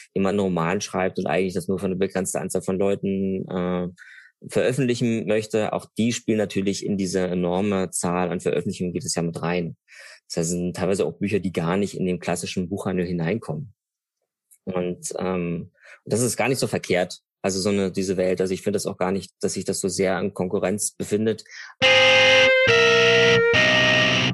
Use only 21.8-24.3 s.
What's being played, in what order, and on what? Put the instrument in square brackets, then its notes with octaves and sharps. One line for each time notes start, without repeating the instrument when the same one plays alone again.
[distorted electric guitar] C4 G#4 [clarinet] C5
[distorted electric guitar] B1 E5 [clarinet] A#4
[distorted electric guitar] B1 C3 [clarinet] D#5